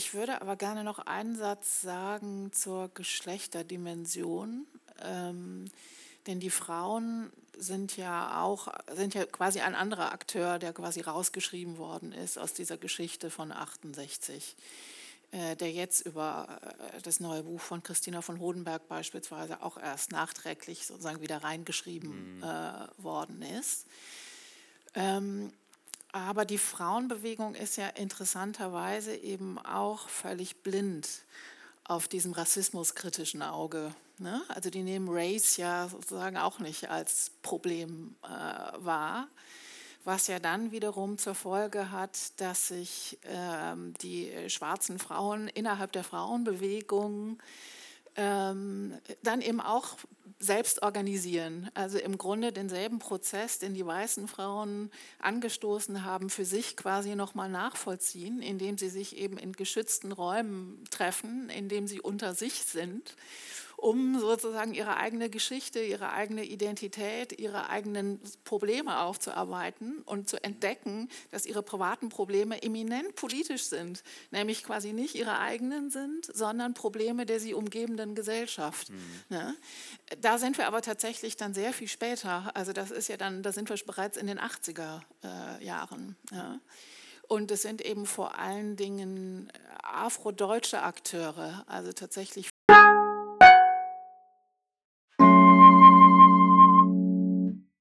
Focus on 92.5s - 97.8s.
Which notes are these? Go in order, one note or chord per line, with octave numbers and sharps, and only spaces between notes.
G#4
F#5
F#3 A3 C#4 C6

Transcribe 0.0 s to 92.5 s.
ich würde aber gerne noch einen Satz sagen zur Geschlechterdimension. Ähm, denn die Frauen sind ja auch, sind ja quasi ein anderer Akteur, der quasi rausgeschrieben worden ist aus dieser Geschichte von 68. Äh, der jetzt über äh, das neue Buch von Christina von Hodenberg beispielsweise auch erst nachträglich sozusagen wieder reingeschrieben mhm. äh, worden ist. Ähm, aber die Frauenbewegung ist ja interessanterweise eben auch völlig blind auf diesem rassismuskritischen Auge. Ne? Also die nehmen Race ja sozusagen auch nicht als Problem äh, wahr was ja dann wiederum zur Folge hat, dass sich ähm, die schwarzen Frauen innerhalb der Frauenbewegung ähm, dann eben auch selbst organisieren. Also im Grunde denselben Prozess, den die weißen Frauen angestoßen haben, für sich quasi nochmal nachvollziehen, indem sie sich eben in geschützten Räumen treffen, indem sie unter sich sind um sozusagen ihre eigene Geschichte, ihre eigene Identität, ihre eigenen Probleme aufzuarbeiten und zu entdecken, dass ihre privaten Probleme eminent politisch sind, nämlich quasi nicht ihre eigenen sind, sondern Probleme der sie umgebenden Gesellschaft. Mhm. Ja? Da sind wir aber tatsächlich dann sehr viel später. Also das ist ja dann, da sind wir bereits in den 80er äh, Jahren. Ja? Und es sind eben vor allen Dingen afrodeutsche Akteure, also tatsächlich